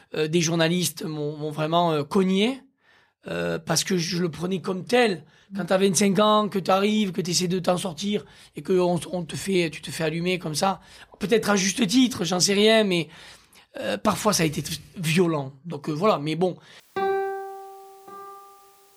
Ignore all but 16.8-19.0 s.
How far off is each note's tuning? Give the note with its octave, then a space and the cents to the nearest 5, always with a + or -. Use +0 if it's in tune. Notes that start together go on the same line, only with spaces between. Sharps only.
G4 -10
G4 +20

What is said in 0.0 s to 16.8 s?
des journalistes m'ont vraiment cogné euh, parce que je le prenais comme tel. Quand t'as 25 ans, que t'arrives, que t'essaies de t'en sortir et que on, te fait, tu te fais allumer comme ça, peut-être à juste titre, j'en sais rien, mais euh, parfois ça a été violent. Donc euh, voilà, mais bon,